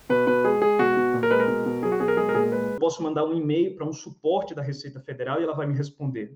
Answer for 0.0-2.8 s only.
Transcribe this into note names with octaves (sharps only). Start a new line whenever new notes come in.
B2 B4
B2 B4
G#3 G#4
G#3 G#4
B2 F#4
B2
A#2
A#4
G#3 B4
A#4
B2
B2
F#3 G#4
F#4
B2 G#4
A#4
G#3 G#4
A#4
A#2 G#4
A#4
G#3 B4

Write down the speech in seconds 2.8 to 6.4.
posso mandar um e-mail para um suporte da Receita Federal e ela vai me responder.